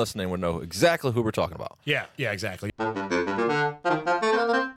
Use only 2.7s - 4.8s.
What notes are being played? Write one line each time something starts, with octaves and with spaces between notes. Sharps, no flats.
A2
G2
F2
G2
A#2
D3
F3
D#3
F3
A3
C4
A#3
A#3
C4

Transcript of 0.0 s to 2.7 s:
listening would know exactly who we're talking about. yeah, yeah, exactly.